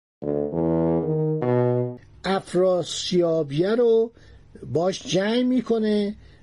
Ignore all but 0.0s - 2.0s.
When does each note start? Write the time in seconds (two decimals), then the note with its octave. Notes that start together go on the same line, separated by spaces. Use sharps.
0.22 D2
0.52 E2
1.03 D#3
1.42 B2